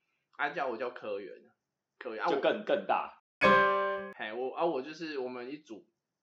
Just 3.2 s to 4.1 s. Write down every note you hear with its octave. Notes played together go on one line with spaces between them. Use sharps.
G3 C5 D5 G#6 C#7 D#7